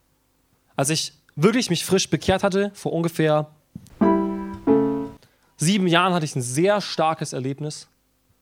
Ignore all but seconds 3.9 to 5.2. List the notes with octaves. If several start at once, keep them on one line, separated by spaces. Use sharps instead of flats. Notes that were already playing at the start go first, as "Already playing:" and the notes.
G3 E4 B5
C#3 A3